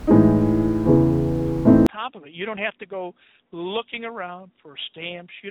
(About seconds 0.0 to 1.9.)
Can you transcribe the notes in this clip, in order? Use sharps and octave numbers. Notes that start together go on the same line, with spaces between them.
A2 E3 G#3 D#4
E2 C#3 E3
A2 E3 A3 C4 D#4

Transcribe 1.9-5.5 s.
top of it. You don't have to go looking around for stamps. You